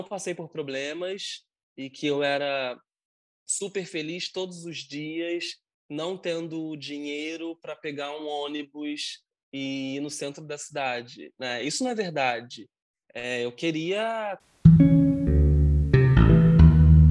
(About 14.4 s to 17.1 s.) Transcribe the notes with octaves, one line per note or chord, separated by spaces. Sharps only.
E3
C#4
D2
C3
A1
E3
D#2